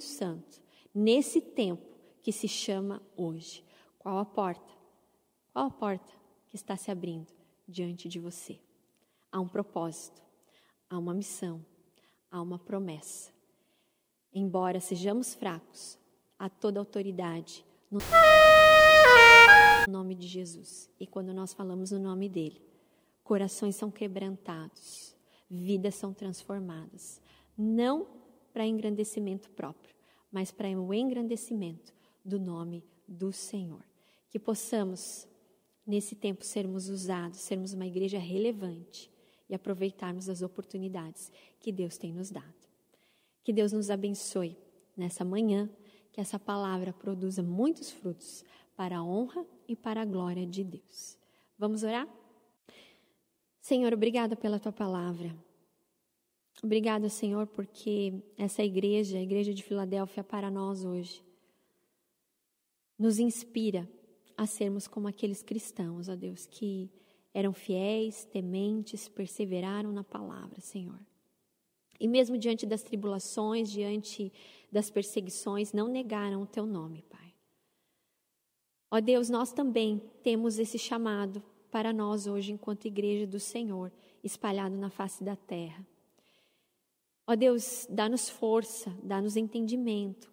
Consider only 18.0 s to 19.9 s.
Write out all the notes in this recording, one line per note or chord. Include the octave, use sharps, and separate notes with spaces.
E5
D#5
B4
A#4
G#5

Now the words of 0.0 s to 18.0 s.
Santo nesse tempo que se chama hoje. Qual a porta? Qual a porta que está se abrindo diante de você? Há um propósito, há uma missão, há uma promessa. Embora sejamos fracos, há toda autoridade no